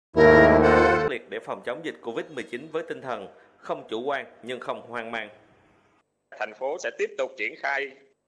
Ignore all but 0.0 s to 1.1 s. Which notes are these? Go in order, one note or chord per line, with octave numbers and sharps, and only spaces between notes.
D#2 G#2 A3 E4 A#4
F4 A4 C5 F#5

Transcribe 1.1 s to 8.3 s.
liệt để phòng chống dịch Covid-19 với tinh thần không chủ quan nhưng không hoang mang. Thành phố sẽ tiếp tục triển khai